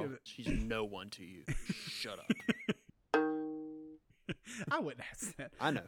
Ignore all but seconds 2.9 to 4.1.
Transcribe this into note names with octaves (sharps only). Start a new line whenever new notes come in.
D#3